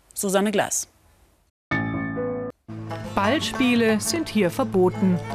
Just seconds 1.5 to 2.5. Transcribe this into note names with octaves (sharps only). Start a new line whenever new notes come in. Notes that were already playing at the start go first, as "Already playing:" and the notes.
A1 A6 C#7
A1
B3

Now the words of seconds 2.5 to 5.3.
Ballspiele sind hier verboten,